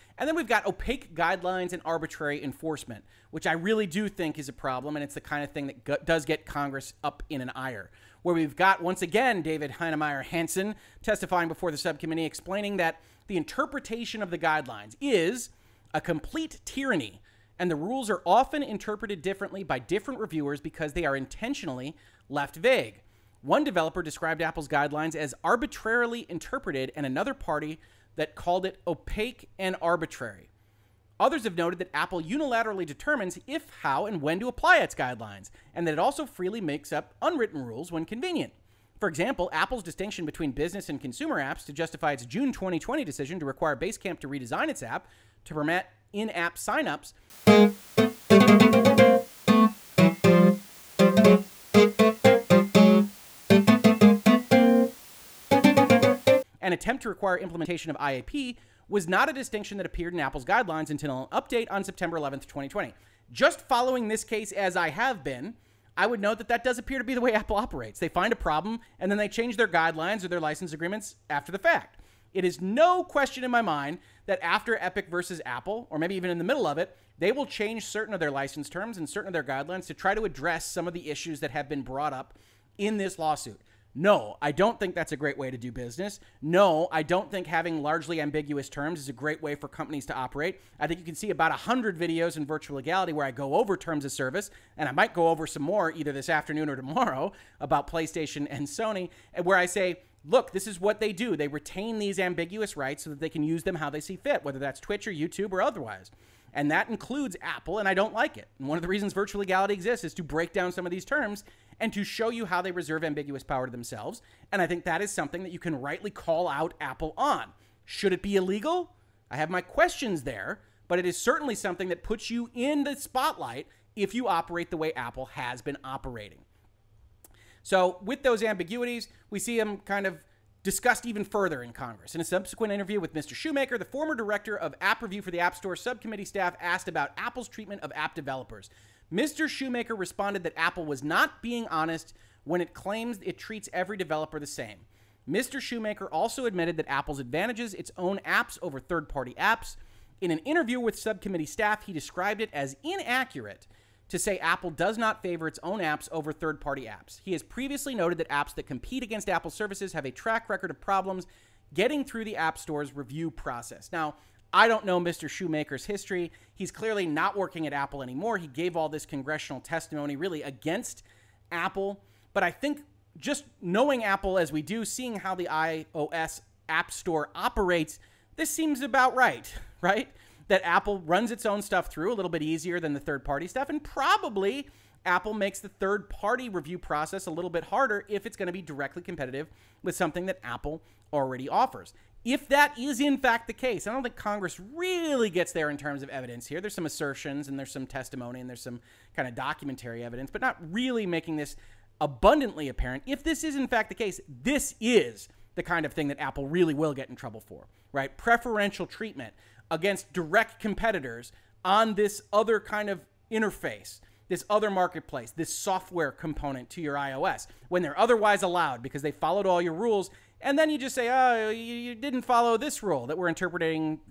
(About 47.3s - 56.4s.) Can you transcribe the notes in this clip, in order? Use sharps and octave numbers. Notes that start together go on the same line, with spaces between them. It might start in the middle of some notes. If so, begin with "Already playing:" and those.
G#3 A#3
A3 B3
G3 A3
B3
G#3 A#3
A3 B3
A#3 C4
B3 C#4
A#3 C4
A3 B3
E3 F#3
F3 G3
F3 G3
A3
F#3 G#3
G#3 A#3
A3 B3
A#3 C4
F3 G3
F#3 G#3
G3 A3
A3 B3
A3 B3
G#3 A#3
A3 B3
A#3 C4
B3 C#4
C4 D4
B3 C#4
A#3 C4
B3 C#4
C4 D4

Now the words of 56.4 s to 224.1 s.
and attempt to require implementation of IAP was not a distinction that appeared in Apple's guidelines until an update on September 11th, 2020. Just following this case as I have been, I would note that that does appear to be the way Apple operates. They find a problem and then they change their guidelines or their license agreements after the fact. It is no question in my mind that after Epic versus Apple, or maybe even in the middle of it, they will change certain of their license terms and certain of their guidelines to try to address some of the issues that have been brought up in this lawsuit. No, I don't think that's a great way to do business. No, I don't think having largely ambiguous terms is a great way for companies to operate. I think you can see about 100 videos in virtual legality where I go over terms of service, and I might go over some more either this afternoon or tomorrow about PlayStation and Sony, where I say, look, this is what they do. They retain these ambiguous rights so that they can use them how they see fit, whether that's Twitch or YouTube or otherwise. And that includes Apple, and I don't like it. And one of the reasons virtual legality exists is to break down some of these terms and to show you how they reserve ambiguous power to themselves. And I think that is something that you can rightly call out Apple on. Should it be illegal? I have my questions there, but it is certainly something that puts you in the spotlight if you operate the way Apple has been operating. So, with those ambiguities, we see them kind of discussed even further in Congress. In a subsequent interview with Mr. Shoemaker, the former director of app review for the App Store subcommittee staff asked about Apple's treatment of app developers. Mr. Shoemaker responded that Apple was not being honest when it claims it treats every developer the same. Mr. Shoemaker also admitted that Apple's advantages its own apps over third party apps. In an interview with subcommittee staff, he described it as inaccurate to say Apple does not favor its own apps over third party apps. He has previously noted that apps that compete against Apple services have a track record of problems getting through the App Store's review process. Now, I don't know Mr. Shoemaker's history. He's clearly not working at Apple anymore. He gave all this congressional testimony really against Apple. But I think just knowing Apple as we do, seeing how the iOS App Store operates, this seems about right, right? That Apple runs its own stuff through a little bit easier than the third party stuff, and probably Apple makes the third party review process a little bit harder if it's going to be directly competitive with something that Apple already offers if that is in fact the case, I don't think Congress really gets there in terms of evidence here. There's some assertions and there's some testimony and there's some kind of documentary evidence, but not really making this abundantly apparent. If this is in fact the case, this is the kind of thing that Apple really will get in trouble for, right? Preferential treatment against direct competitors on this other kind of interface, this other marketplace, this software component to your iOS when they're otherwise allowed because they followed all your rules and then you just say, oh, you, you didn't follow this rule that we're interpreting